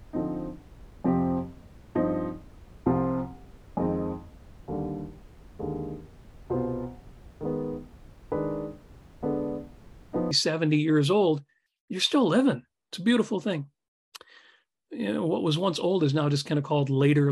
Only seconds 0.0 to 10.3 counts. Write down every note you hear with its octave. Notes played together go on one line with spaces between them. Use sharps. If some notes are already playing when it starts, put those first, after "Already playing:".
D3 F3 C4 D#4
F2 C3 F3 C4 G4
G2 F3 C4 D#4
C2 C3 F3 C4 F4
F2 D#3 G#3 C4 D#4
D#2 D3 G3
D#2 D3 G#3
C2 B2 B3 F4 C5
D#3 G#3 B3
D#3 G#3 D4 G#4 B4
D3 G#3 B3 D4
F3 B3 D#4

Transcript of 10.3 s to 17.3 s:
70 years old, you're still living. It's a beautiful thing you know, what was once old is now just kind of called later